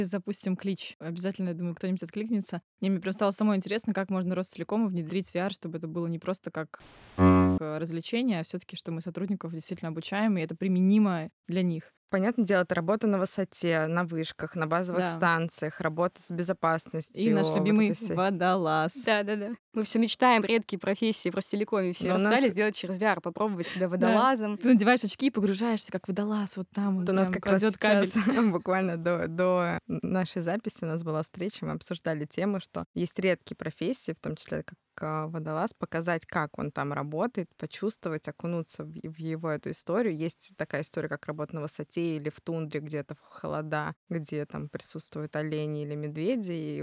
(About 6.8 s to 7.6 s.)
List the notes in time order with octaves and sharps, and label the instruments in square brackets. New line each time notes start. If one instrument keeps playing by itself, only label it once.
[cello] F#2